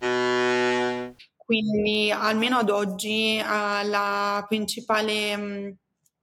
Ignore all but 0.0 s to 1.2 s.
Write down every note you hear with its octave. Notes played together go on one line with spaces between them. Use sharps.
B2